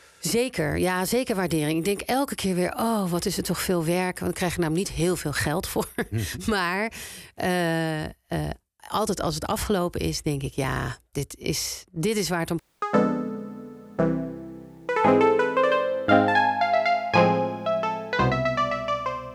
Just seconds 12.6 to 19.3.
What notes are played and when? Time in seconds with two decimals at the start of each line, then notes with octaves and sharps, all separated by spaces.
12.82 G#4
12.93 F2 D3 G#3 B3 A4
13.98 C2 C3 E3
14.89 B4
14.96 A4
15.04 G#2 E3 G#3 C4 G#4
15.21 A4
15.39 B4
15.57 C5
15.63 D5
15.72 C5
16.08 G#2 G#3 C4 F5
16.28 A5
16.35 G#5
16.61 F5
16.73 E5
16.86 F5
17.13 A2 F3 G#3 C4 G#5
17.66 E5
17.83 A4
18.13 B4
18.19 C2 B2 B3 C5
18.32 E5
18.45 E5
18.57 D5
18.71 E5
18.88 D5
19.06 C5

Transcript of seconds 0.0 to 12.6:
Zeker, ja, zeker waardering. Ik denk elke keer weer, oh, wat is het toch veel werk. Want ik krijg er namelijk niet heel veel geld voor. Maar eh, eh, altijd als het afgelopen is, denk ik, ja, dit is, dit is waar het om